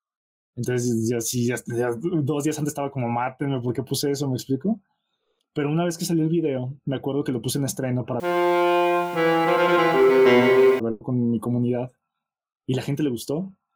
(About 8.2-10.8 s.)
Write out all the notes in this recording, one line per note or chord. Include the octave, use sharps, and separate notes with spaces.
F3
E3
F3
F3
F3
E3
C3
C3
B2
C3
C3